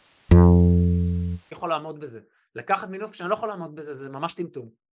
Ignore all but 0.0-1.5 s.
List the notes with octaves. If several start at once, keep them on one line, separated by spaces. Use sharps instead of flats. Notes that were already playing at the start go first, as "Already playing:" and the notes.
F2